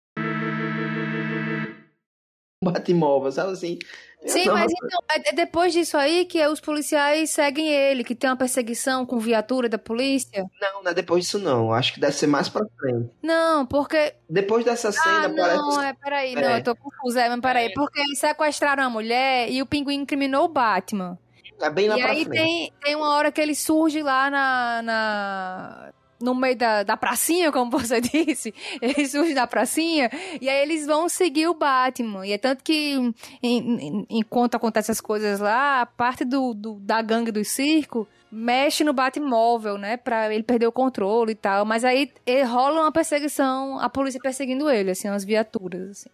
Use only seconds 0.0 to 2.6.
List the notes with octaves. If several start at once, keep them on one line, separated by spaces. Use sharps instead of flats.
D#3 A3 E4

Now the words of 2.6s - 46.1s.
Batmóvel, sabe assim? Sim, mas então, é depois disso aí que os policiais seguem ele, que tem uma perseguição com viatura da polícia. Não, não é depois disso não. Acho que deve ser mais pra frente. Não, porque. Depois dessa cena, Ah, não, parece. é, peraí, É. não, eu tô confusa, é, mas peraí, É. porque eles sequestraram a mulher e o pinguim incriminou o Batman. É bem lá e pra aí frente. tem, tem uma hora que ele surge lá na. na no meio da, da pracinha, como você disse, ele surge da pracinha, e aí eles vão seguir o Batman. E é tanto que, em- em- enquanto acontecem essas coisas lá, parte do, do- da gangue do circo mexe no Batmóvel, né, pra ele perder o controle e tal. Mas aí rola uma perseguição, a polícia perseguindo ele, assim, umas viaturas, assim.